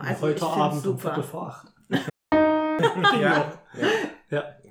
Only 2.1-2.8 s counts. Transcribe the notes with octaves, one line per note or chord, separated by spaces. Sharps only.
D#4